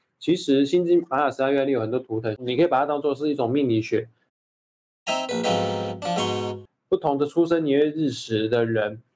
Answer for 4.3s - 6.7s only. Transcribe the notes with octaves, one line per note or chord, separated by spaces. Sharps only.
C4 D#4 E5 G#5 A#5
A#1 B4
B1 G#2 F3 C4 D#4 B4
F3 D4
G#2 B2 D#4 C6 C#6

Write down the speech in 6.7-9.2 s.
不同的出生年月日时的人，